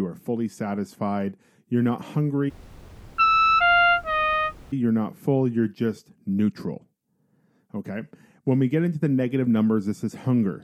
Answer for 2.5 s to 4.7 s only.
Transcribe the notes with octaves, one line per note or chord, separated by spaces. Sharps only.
E6
F5
D#5